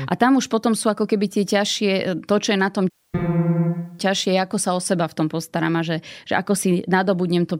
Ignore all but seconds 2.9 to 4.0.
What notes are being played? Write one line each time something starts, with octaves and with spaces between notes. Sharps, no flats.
E3 F3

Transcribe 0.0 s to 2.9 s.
A tam už potom sú ako keby tie ťažšie, e, to, čo je na tom